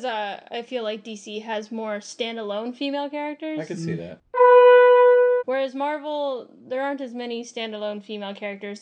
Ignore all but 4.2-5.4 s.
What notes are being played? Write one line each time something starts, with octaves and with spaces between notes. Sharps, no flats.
B4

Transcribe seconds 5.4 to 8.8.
Whereas Marvel, there aren't as many standalone female characters.